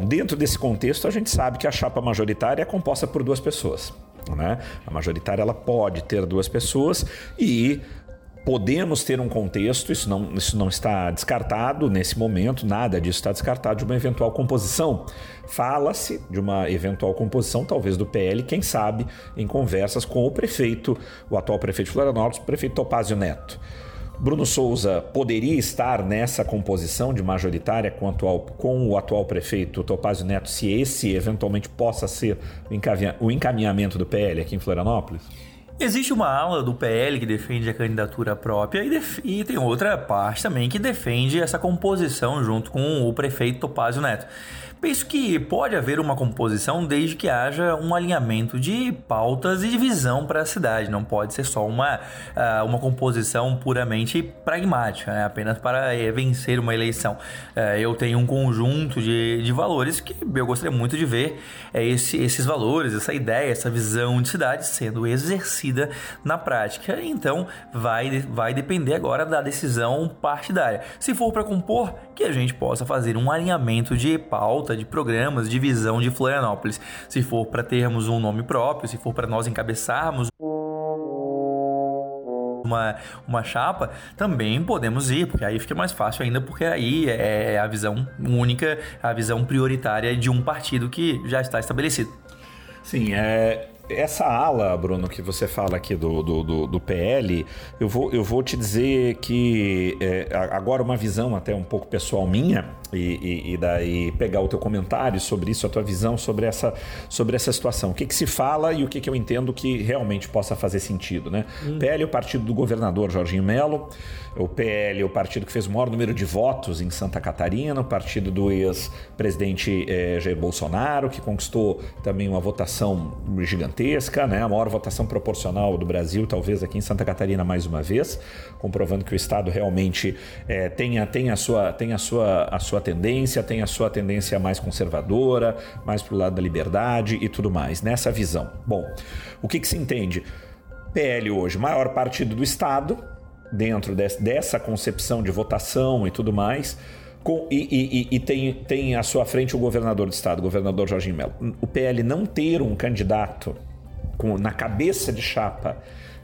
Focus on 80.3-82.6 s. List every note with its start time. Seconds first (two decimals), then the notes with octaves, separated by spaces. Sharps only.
80.42 D#3
81.03 C#3
82.25 B2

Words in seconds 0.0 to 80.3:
dentro desse contexto, a gente sabe que a chapa majoritária é composta por duas pessoas. Né? A majoritária ela pode ter duas pessoas e Podemos ter um contexto, isso não, isso não está descartado nesse momento, nada disso está descartado de uma eventual composição. Fala-se de uma eventual composição, talvez do PL, quem sabe, em conversas com o prefeito, o atual prefeito de Florianópolis, o prefeito Topázio Neto. Bruno Souza poderia estar nessa composição de majoritária com o atual, com o atual prefeito Topázio Neto, se esse eventualmente possa ser o encaminhamento do PL aqui em Florianópolis? Existe uma ala do PL que defende a candidatura própria e, e, tem outra parte também que defende essa composição junto com o prefeito Topázio Neto. Penso que pode haver uma composição desde que haja um alinhamento de pautas e de visão para a cidade. Não pode ser só uma, uh, uma composição puramente pragmática, né? apenas para uh, vencer uma eleição. Uh, eu tenho um conjunto de, de valores que eu gostaria muito de ver é esse, esses valores, essa ideia, essa visão de cidade sendo exercida na prática. Então vai, vai depender agora da decisão partidária. Se for para compor, que a gente possa fazer um alinhamento de de programas de visão de Florianópolis. Se for para termos um nome próprio, se for para nós encabeçarmos